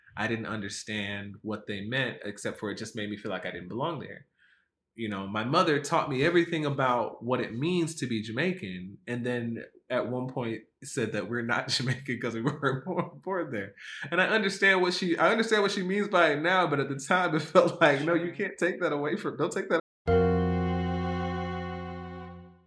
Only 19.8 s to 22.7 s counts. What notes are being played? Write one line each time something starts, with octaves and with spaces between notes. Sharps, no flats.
F2 C4 F#4 A#4 F5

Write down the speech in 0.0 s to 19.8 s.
I didn't understand what they meant, except for it just made me feel like I didn't belong there you know, my mother taught me everything about what it means to be Jamaican, and then at one point said that we're not Jamaican because we weren't born there. And I understand what she I understand what she means by it now, but at the time it felt like, no, you can't take that away from don't take that